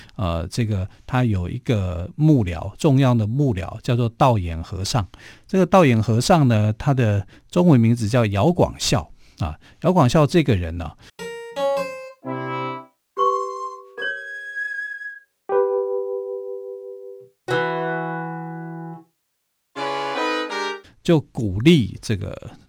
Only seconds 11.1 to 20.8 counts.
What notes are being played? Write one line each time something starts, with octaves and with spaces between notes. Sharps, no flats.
A#4
C#4
C5
C3 C4 D4 E4
G4 B4 C6 C#6
A#4 C#5 G#6
G4 B4
E3 F#4
C#3 C#4 E4 F4 B4 D5
C4 D#4 A4 B4
G#3 D4 G4 A#4